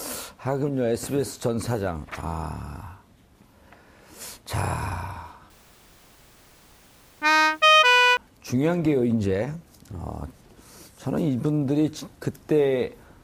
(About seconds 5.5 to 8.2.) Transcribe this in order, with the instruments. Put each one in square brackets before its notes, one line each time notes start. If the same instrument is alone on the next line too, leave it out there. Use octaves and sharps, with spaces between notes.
[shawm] D#4
D#5
B4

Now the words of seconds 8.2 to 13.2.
중요한 게요, 이제. 어, 저는 이분들이 지- 그때,